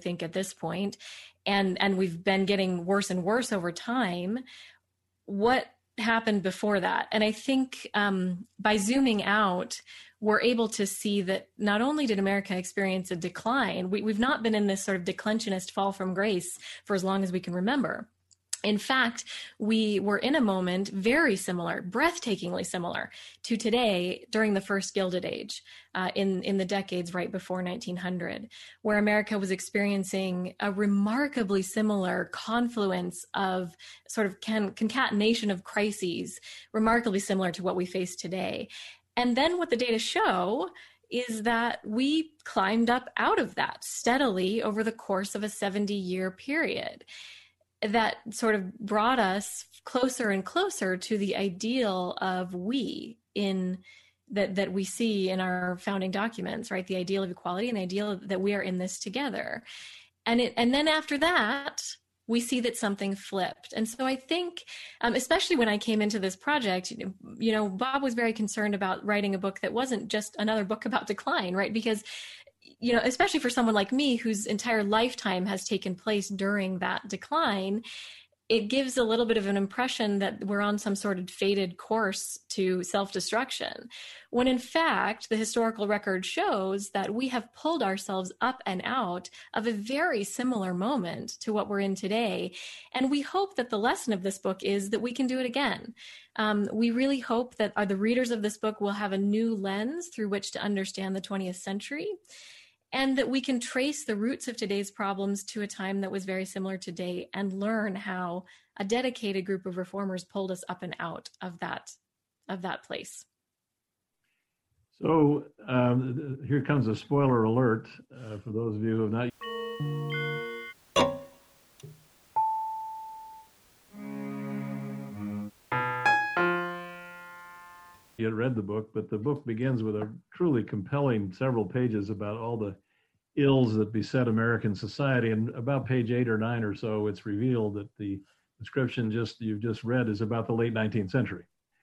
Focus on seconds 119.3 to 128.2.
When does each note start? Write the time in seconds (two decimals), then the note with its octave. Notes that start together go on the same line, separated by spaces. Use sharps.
119.41 A3 A#4 C#6 A#6 F#7
119.80 D3 A#3 F4 A#4
120.10 F#6 C7 G7
120.96 C4 C#4 A#4 B4 C#5
122.36 A5
123.91 C#3 G#3
125.13 G#2
125.72 B2
126.06 G#5
126.37 F3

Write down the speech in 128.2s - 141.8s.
yet read the book but the book begins with a truly compelling several pages about all the ills that beset american society. And about page eight or nine or so it's revealed that the description just you've just read is about the late 19th century